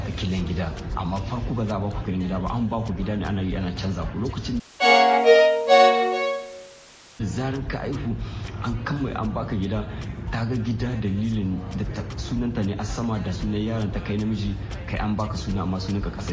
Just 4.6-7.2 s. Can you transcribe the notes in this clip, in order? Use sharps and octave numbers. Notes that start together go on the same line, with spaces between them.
A#3 C#4 G#4 C#5 F#5
A#4 D#5
A#3 F#4 C#5 F#5
C#5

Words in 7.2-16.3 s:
da zarin ka aihu an kammai an baka gida ta ga gida dalilin da sunanta ne a sama da sunan yaron ta kai namiji kai an baka suna amma sunan ka kasa